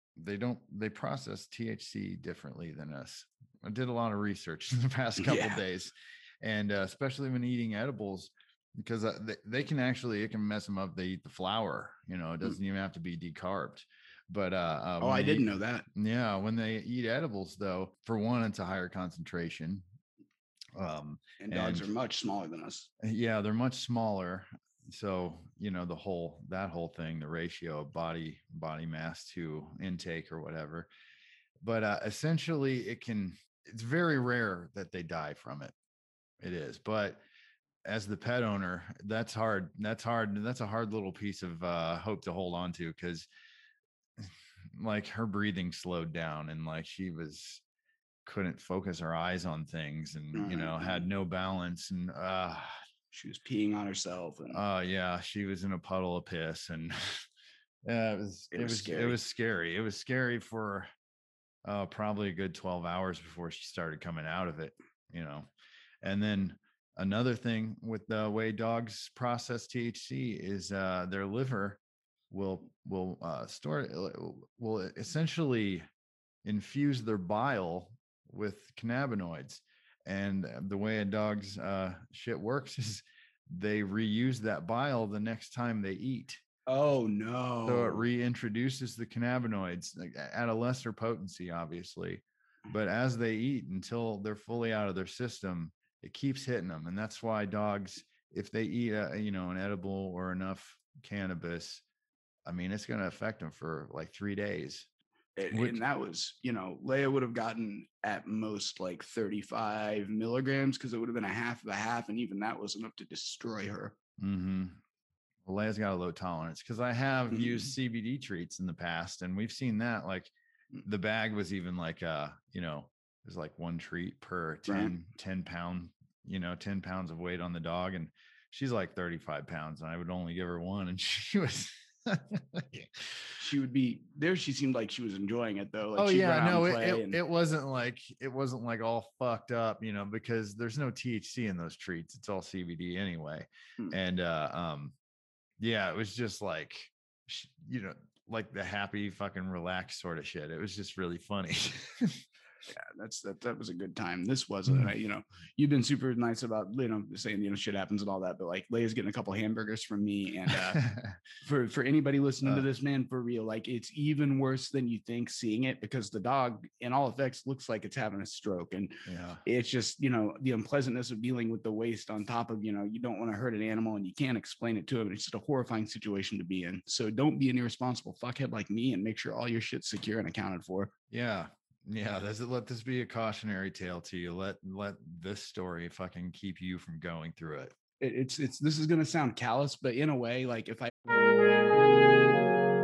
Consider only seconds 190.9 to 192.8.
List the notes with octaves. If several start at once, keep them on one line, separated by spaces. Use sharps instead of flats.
A#2 G#3 A#4
G#4
C3 D#3 A#3 G#4
C#3 F#3 A#3